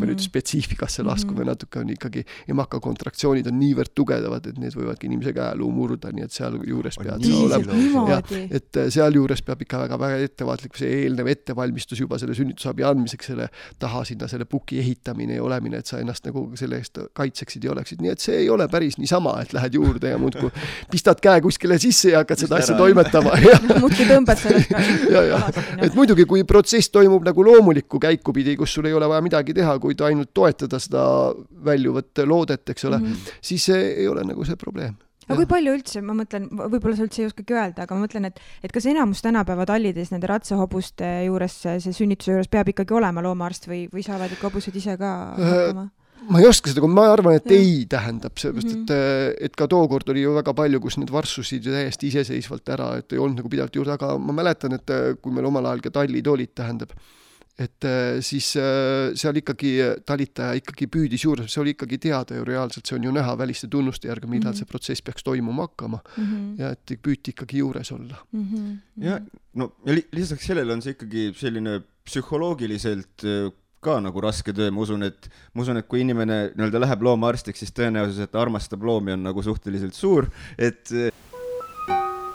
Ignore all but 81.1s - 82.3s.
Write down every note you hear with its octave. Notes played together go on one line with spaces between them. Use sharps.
B4
E6
D#6
F#4 G5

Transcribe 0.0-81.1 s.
me nüüd mhm. spetsiifikasse laskume mm -hmm. natuke, on ikkagi, emaka kontraktsioonid on niivõrd tugevad, et need võivadki inimese käeluu murda, nii et sealjuures pead sa olema, jah, et sealjuures peab ikka väga-väga ettevaatlik see eelnev ettevalmistus juba selle sünnitusabi andmiseks, selle taha sinna selle puki ehitamine ja olemine, et sa ennast nagu selle eest kaitseksid ja oleksid, nii et see ei ole päris niisama, et lähed juurde ja muudkui pistad käe kuskile sisse ja hakkad seda asja toimetama. muudkui tõmbad sellest ja, ja, et muidugi, kui protsess toimub nagu loomulikku käiku pidi, kus sul ei ole vaja midagi teha, kuid ainult toetada seda väljuvat loodet, eks ole mm, -hmm. siis ei ole nagu see probleem aga kui palju üldse, ma mõtlen, võib-olla sa üldse ei oskagi öelda, aga ma mõtlen, et, et kas enamus tänapäeva tallides nende ratsahobuste juures, see sünnituse juures peab ikkagi olema loomaarst või, või saavad ikka hobused ise ka hakkama? ma ei oska seda, ma arvan, et ja. ei tähendab, sellepärast mm -hmm. et, äh, et ka tookord oli ju väga palju, kus need varssusid ju täiesti iseseisvalt ära, et ei olnud nagu pidevalt juurde, aga ma mäletan, et äh, kui meil omal ajal ka tallid olid, tähendab et äh, siis äh, seal ikkagi talitaja ikkagi püüdis juures, see oli ikkagi teada ju reaalselt, see on ju näha väliste tunnuste järgi, millal mm -hmm. see protsess peaks toimuma hakkama mm. -hmm. ja et püüti ikkagi juures olla mm. -hmm. ja no ja li lisaks sellele on see ikkagi selline psühholoogiliselt äh, ka nagu raske töö, ma usun, et, ma usun, et kui inimene nii-öelda läheb loomaarstiks, siis tõenäosus, et ta armastab loomi, on nagu suhteliselt suur, et,